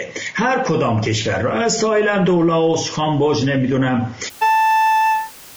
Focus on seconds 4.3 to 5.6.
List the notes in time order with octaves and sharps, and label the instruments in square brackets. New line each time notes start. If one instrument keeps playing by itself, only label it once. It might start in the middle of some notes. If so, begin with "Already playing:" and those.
[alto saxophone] A5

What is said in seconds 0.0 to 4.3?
هر کدام کشور را. از تایلند و لاوس کامبوج نمی‌دونم.